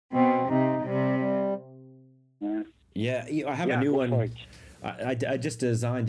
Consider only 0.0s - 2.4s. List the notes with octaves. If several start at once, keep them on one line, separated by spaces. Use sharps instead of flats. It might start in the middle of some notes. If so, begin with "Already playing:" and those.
B2 C4
C3 D#4
C3 G3
G3